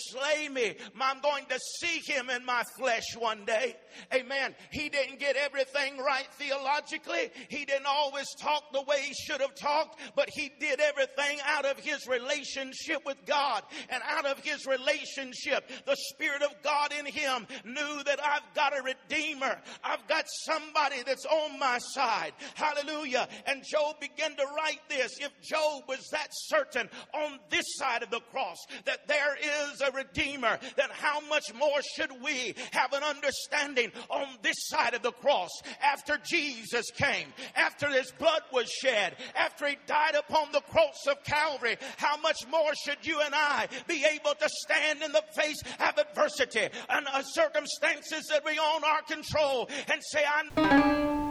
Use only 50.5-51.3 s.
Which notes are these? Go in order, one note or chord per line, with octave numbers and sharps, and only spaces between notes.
D#4
G3
C#4
D4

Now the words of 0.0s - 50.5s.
slay me, I'm going to see him in my flesh one day. Amen. He didn't get everything right theologically. He didn't always talk the way he should have talked, but he did everything out of his relationship with God and out of his relationship. The Spirit of God in him knew that I've got a Redeemer. I've got somebody that's on my side. Hallelujah. And Job began to write this. If Job was that certain on this side of the cross that there is a Redeemer, then how much more should we have an understanding on this side of the cross after Jesus came, after his blood was shed, after he died upon the cross of Calvary, how much more should you and I be able to stand in the face of adversity and uh, circumstances that beyond our control and say, I